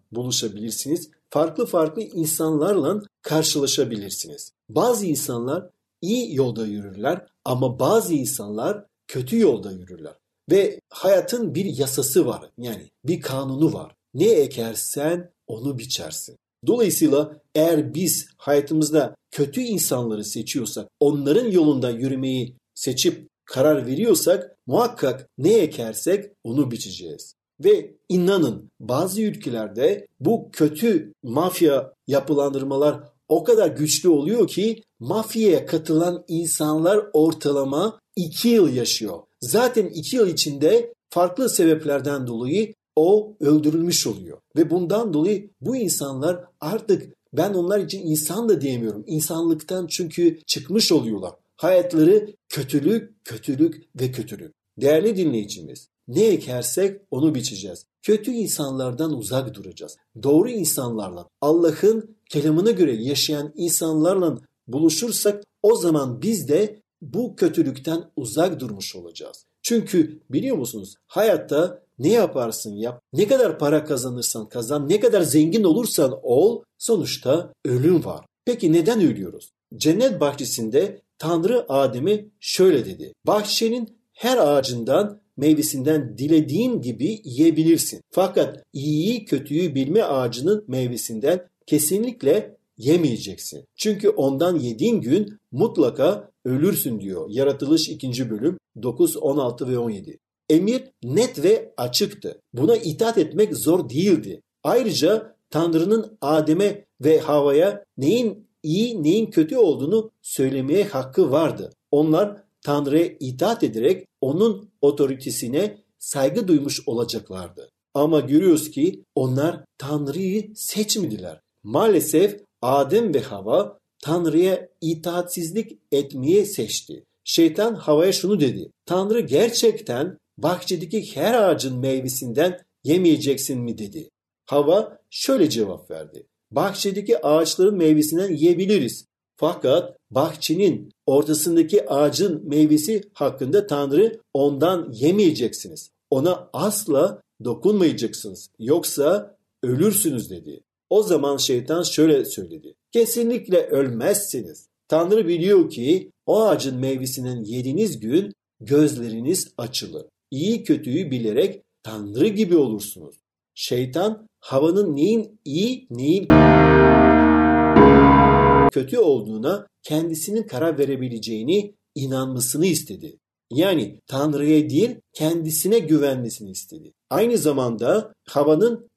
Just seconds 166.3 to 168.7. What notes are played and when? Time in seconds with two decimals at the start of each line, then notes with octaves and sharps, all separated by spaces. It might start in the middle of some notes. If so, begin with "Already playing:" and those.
Already playing: D#2 C3 D#3
167.76 C#2 C#3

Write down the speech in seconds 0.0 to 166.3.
buluşabilirsiniz. Farklı farklı insanlarla karşılaşabilirsiniz. Bazı insanlar iyi yolda yürürler ama bazı insanlar kötü yolda yürürler. Ve hayatın bir yasası var. Yani bir kanunu var. Ne ekersen onu biçersin. Dolayısıyla eğer biz hayatımızda kötü insanları seçiyorsak, onların yolunda yürümeyi seçip karar veriyorsak muhakkak ne ekersek onu biçeceğiz. Ve inanın bazı ülkelerde bu kötü mafya yapılandırmalar o kadar güçlü oluyor ki mafyaya katılan insanlar ortalama 2 yıl yaşıyor. Zaten 2 yıl içinde farklı sebeplerden dolayı o öldürülmüş oluyor. Ve bundan dolayı bu insanlar artık ben onlar için insan da diyemiyorum. İnsanlıktan çünkü çıkmış oluyorlar. Hayatları kötülük, kötülük ve kötülük. Değerli dinleyicimiz, ne ekersek onu biçeceğiz. Kötü insanlardan uzak duracağız. Doğru insanlarla, Allah'ın kelamına göre yaşayan insanlarla buluşursak o zaman biz de bu kötülükten uzak durmuş olacağız. Çünkü biliyor musunuz hayatta ne yaparsın yap, ne kadar para kazanırsan kazan, ne kadar zengin olursan ol sonuçta ölüm var. Peki neden ölüyoruz? Cennet bahçesinde Tanrı Adem'e şöyle dedi. Bahçenin her ağacından meyvesinden dilediğin gibi yiyebilirsin. Fakat iyiyi kötüyü bilme ağacının meyvesinden kesinlikle yemeyeceksin. Çünkü ondan yediğin gün mutlaka ölürsün diyor. Yaratılış 2. bölüm 9, 16 ve 17. Emir net ve açıktı. Buna itaat etmek zor değildi. Ayrıca Tanrı'nın Adem'e ve Hava'ya neyin iyi neyin kötü olduğunu söylemeye hakkı vardı. Onlar Tanrı'ya itaat ederek onun otoritesine saygı duymuş olacaklardı. Ama görüyoruz ki onlar Tanrı'yı seçmediler. Maalesef Adem ve Hava Tanrı'ya itaatsizlik etmeye seçti. Şeytan Hava'ya şunu dedi. Tanrı gerçekten bahçedeki her ağacın meyvesinden yemeyeceksin mi dedi. Hava şöyle cevap verdi. Bahçedeki ağaçların meyvesinden yiyebiliriz. Fakat bahçenin ortasındaki ağacın meyvesi hakkında Tanrı ondan yemeyeceksiniz. Ona asla dokunmayacaksınız. Yoksa ölürsünüz dedi. O zaman şeytan şöyle söyledi. Kesinlikle ölmezsiniz. Tanrı biliyor ki o ağacın meyvesinden yediğiniz gün gözleriniz açılır. İyi kötüyü bilerek Tanrı gibi olursunuz. Şeytan havanın neyin iyi neyin